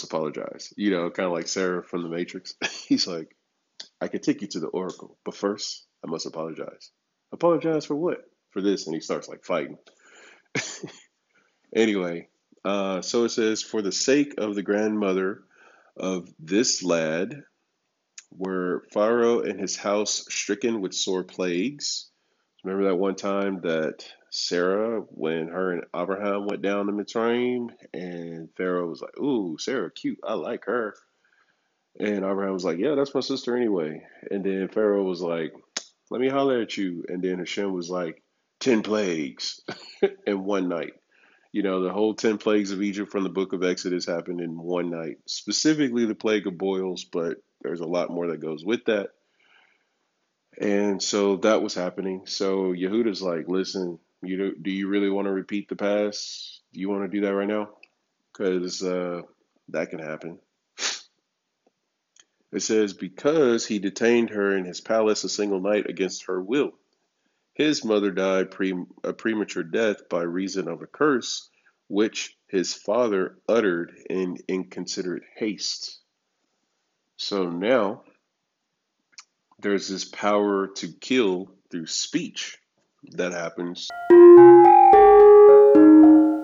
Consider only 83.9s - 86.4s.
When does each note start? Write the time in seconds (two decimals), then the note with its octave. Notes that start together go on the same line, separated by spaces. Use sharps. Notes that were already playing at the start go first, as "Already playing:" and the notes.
Already playing: F5
84.10 F4
84.37 G#5
84.65 G5
84.93 G#4
85.20 G#4
85.49 C#5
85.75 D#4
86.03 F5